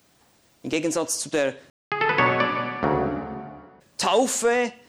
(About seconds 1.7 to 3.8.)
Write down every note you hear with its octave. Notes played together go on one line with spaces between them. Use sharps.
G#4
A4
B4
B2 F#3 B3 D4 C#5
D5
D2 C#3 F#3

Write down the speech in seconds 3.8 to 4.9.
Taufe